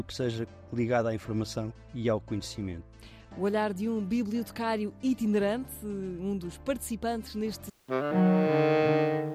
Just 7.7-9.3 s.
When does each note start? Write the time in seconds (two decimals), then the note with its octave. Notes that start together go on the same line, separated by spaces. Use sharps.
7.90 C3
8.01 D3
8.12 D#3 F#3
8.48 D3
8.84 D3